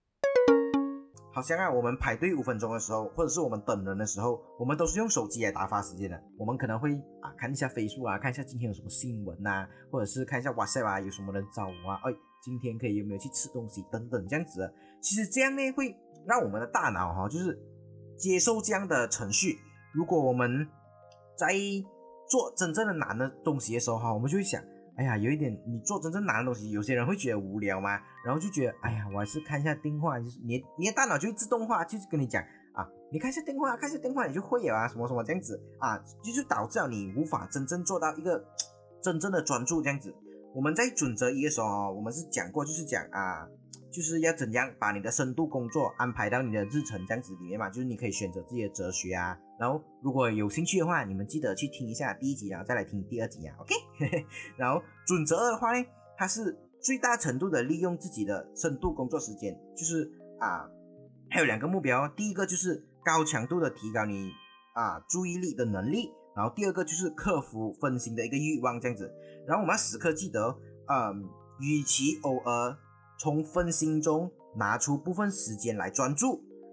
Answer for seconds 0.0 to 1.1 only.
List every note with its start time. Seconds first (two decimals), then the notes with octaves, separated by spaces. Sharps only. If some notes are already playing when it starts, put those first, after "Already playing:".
0.24 C#5
0.36 B4
0.48 C#4 A#4
0.74 C#4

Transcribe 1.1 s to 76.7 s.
好像啊，我们排队五分钟的时候，或者是我们等人的时候，我们都是用手机来打发时间的。我们可能会啊看一下飞速啊，看一下今天有什么新闻呐，或者是看一下 WhatsApp 啊，有什么人找我啊，哎。今天可以有没有去吃东西等等这样子，其实这样呢会让我们的大脑哈，就是接受这样的程序。如果我们在做真正的难的东西的时候哈，我们就会想，哎呀，有一点你做真正难的东西，有些人会觉得无聊嘛，然后就觉得，哎呀，我还是看一下电话，就是你你的大脑就会自动化，就是跟你讲啊，你看一下电话，看一下电话，你就会了啊，什么什么这样子啊，就是导致了你无法真正做到一个真正的专注这样子。我们在准则一的时候啊，我们是讲过，就是讲啊，就是要怎样把你的深度工作安排到你的日程这样子里面嘛，就是你可以选择自己的哲学啊，然后如果有兴趣的话，你们记得去听一下第一集，然后再来听第二集啊，OK？然后准则二的话呢，它是最大程度的利用自己的深度工作时间，就是啊，还有两个目标，第一个就是高强度的提高你啊注意力的能力。然后第二个就是克服分心的一个欲望，这样子。然后我们要时刻记得，嗯，与其偶尔从分心中拿出部分时间来专注，